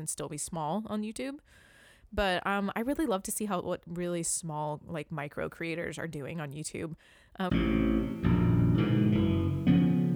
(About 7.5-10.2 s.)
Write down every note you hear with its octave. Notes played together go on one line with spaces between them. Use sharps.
A1 C3
D#1 A#1 F#2
G#2 B2 D3 E3
F#1 E3
C#3 F3 B3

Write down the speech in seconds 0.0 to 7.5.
and still be small on YouTube. But um, I really love to see how what really small like micro creators are doing on YouTube, um,